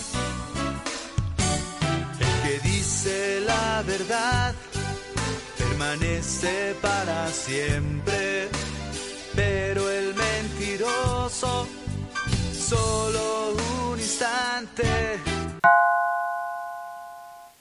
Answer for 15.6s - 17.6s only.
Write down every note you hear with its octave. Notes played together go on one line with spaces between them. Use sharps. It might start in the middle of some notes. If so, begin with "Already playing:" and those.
F5 G#5 C6 F#6